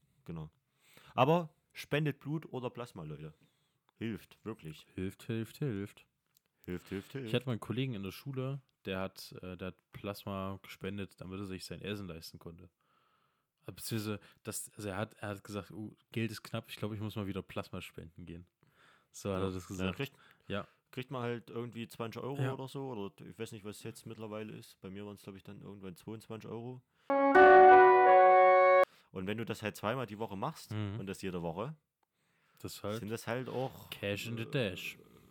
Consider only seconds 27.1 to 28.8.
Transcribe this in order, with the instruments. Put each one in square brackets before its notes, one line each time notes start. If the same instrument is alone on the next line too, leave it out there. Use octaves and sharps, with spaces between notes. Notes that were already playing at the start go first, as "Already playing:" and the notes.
Already playing: [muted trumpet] C#4
[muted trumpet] D4 [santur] F#4
[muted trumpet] B4
C#5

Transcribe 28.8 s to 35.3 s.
Und wenn du das halt zweimal die Woche machst Mhm. und das jede Woche, das halt sind das halt auch Cash in the Dash.